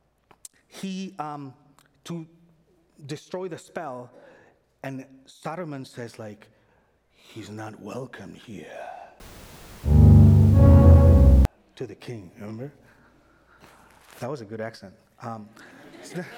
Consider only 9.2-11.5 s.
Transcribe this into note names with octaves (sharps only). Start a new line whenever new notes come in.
G1 D2
F1 B1 E2 C#4
C2